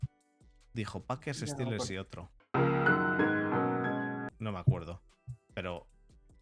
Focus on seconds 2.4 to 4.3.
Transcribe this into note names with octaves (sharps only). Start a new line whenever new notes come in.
C#2 C#3 F3 A#3
F#2 D#3 F#3 F#6
G#2 D#3 G#3 B3 G#6
B2 F#3 A#3 C#4
B2 G#3 C#4 G#6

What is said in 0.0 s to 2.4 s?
Dijo Packers, no Steelers y otro.